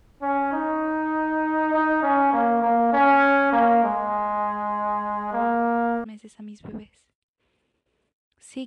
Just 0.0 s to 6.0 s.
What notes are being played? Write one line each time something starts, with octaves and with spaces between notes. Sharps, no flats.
C#4
D#4
D#4
C#4
A#3
A#3
C#4
A#3
G#3
A#3